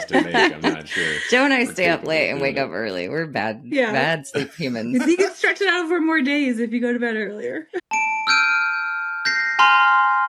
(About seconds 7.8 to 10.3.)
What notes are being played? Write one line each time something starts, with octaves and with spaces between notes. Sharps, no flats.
A5 D7
E6 F6 G6 D7 D#7
G6 A#6 C7
G#5 A#5 C6 F6